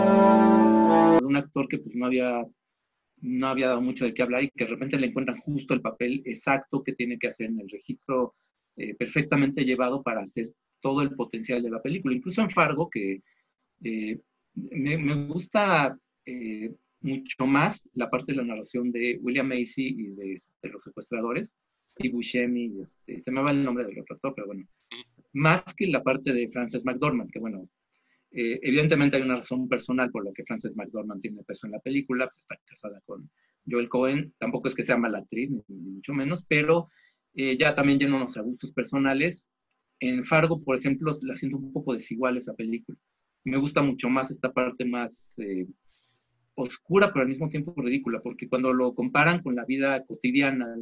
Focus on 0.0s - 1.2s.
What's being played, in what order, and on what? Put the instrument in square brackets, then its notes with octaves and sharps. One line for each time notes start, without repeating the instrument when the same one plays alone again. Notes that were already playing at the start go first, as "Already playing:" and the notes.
Already playing: [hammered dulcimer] A2 [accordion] G3
[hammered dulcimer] A3
G4
D4
[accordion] E3 [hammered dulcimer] E4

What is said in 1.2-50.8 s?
De un actor que pues no había, no había dado mucho de qué hablar y que de repente le encuentran justo el papel exacto que tiene que hacer en el registro eh, perfectamente llevado para hacer todo el potencial de la película. Incluso en Fargo, que eh, me, gusta eh, mucho más la parte de la narración de William Macy y de, los secuestradores, y Buscemi, este, se me va el nombre del otro actor, pero bueno, más que la parte de Frances McDormand, que bueno, eh, evidentemente hay una razón personal por la que Frances McDormand tiene peso en la película, pues está casada con Joel Cohen, tampoco es que sea mala actriz, ni, mucho menos, pero eh, ya también unos a gustos personales. En Fargo, por ejemplo, la siento un poco desigual esa película me gusta mucho más esta parte más eh, oscura, pero al mismo tiempo ridícula, porque cuando lo comparan con la vida cotidiana de